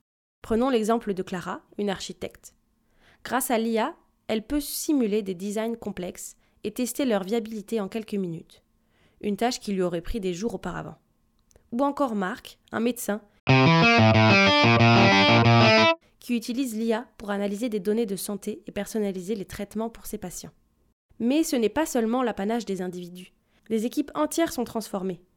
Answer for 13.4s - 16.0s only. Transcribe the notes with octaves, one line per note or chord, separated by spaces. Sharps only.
C3
E3
A#3
A2
A2
G3
D4
A#2
A#2
G3
D4
A#2
A#2
A3
E4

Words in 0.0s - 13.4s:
Prenons l'exemple de Clara, une architecte. Grâce à l'IA, elle peut simuler des designs complexes et tester leur viabilité en quelques minutes une tâche qui lui aurait pris des jours auparavant. Ou encore Marc, un médecin,